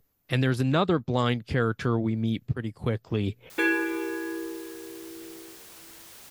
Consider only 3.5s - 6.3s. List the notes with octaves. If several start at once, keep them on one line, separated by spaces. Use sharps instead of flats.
E4 G4 A#4 G#6 D7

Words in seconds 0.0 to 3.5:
And there's another blind character we meet pretty quickly.